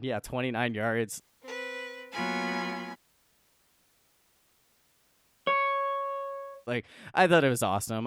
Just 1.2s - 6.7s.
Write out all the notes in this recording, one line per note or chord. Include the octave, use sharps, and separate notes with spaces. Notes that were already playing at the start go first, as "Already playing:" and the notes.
C4 B4
F#3 A#3 B3 F4 G#5 B5
C#5